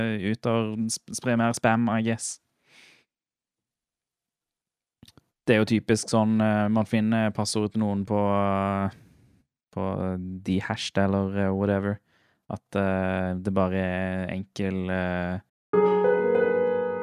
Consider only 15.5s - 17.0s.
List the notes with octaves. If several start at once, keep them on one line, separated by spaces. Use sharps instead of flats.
F#3 G#4
B4
A#3
B4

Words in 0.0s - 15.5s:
ut og spre mer spam, I guess. Det er jo typisk sånn uh, man finner passordet til noen på uh, på dehashed eller whatever. At det bare er enkel